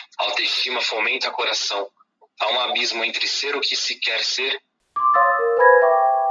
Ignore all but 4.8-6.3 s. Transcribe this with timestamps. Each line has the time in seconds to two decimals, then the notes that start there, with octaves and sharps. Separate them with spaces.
4.96 C6 D6
5.14 C#5 F5 C6 D#6 E6 A6
5.39 A#4
5.57 B4 C5 G#5 B5 G#6 A#6
5.82 E5 G5 C#6 D6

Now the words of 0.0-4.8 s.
autoestima fomenta coração. Há um abismo entre ser o que se quer ser